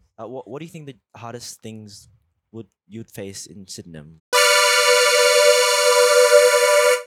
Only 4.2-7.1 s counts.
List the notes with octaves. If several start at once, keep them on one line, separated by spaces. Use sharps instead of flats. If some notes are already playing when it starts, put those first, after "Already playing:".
B4 D5 F6 C#7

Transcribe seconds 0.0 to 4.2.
Uh, what What do you think the hardest things would you'd face in Sydenham?